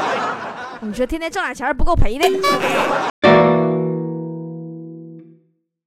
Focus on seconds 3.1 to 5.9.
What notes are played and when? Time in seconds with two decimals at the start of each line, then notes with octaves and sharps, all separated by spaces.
3.24 E3 A#3 F#4 D5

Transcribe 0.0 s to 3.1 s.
你说天天挣点钱不够赔的。